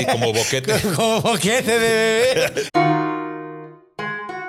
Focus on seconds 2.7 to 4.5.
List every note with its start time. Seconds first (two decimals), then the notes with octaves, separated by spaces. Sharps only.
2.74 D#3 D#4 F4 F#4
3.99 G#3
4.29 F#4